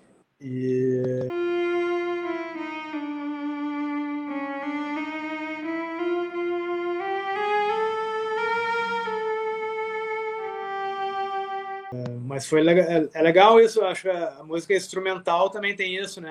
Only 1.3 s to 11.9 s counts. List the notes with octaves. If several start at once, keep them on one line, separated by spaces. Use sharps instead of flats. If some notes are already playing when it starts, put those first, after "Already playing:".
Already playing: F4
E4
D#4
D4
C#4
D4
D#4
E4
F4
F4
G4
G#4
A4
A#4
A4
G4